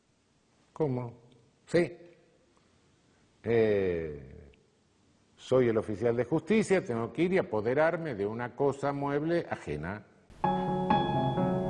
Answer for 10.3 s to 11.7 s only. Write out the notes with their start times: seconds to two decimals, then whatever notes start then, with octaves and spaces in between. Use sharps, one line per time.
10.44 F#3 G#5
10.68 F#3
10.90 C#2 G#5
11.14 C3
11.37 F#3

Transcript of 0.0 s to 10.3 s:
¿Cómo? Sí. Eh, soy el oficial de justicia, tengo que ir y apoderarme de una cosa mueble ajena.